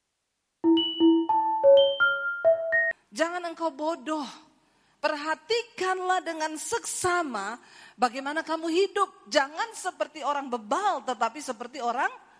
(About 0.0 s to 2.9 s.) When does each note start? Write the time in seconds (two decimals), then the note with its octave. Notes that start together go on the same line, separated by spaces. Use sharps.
0.64 E4
0.77 F#7
1.00 E4
1.29 A5
1.64 C#5
1.77 G7
2.00 F6
2.45 E5
2.72 A#6